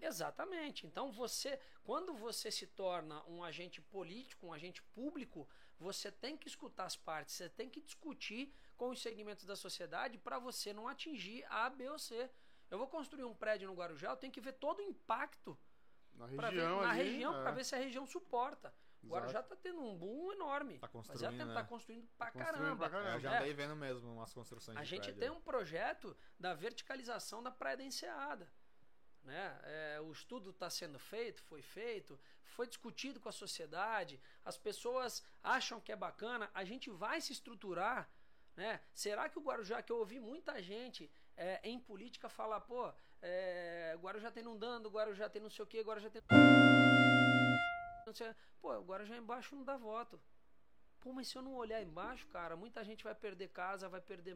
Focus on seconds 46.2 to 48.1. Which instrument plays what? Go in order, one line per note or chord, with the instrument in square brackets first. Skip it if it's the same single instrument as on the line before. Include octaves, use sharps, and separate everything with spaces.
[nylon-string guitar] B2 C4 D4 [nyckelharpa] F5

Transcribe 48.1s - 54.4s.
não sei o Pô, o Guarujá embaixo não dá voto. Pô, mas se eu não olhar embaixo, cara, muita gente vai perder casa, vai perder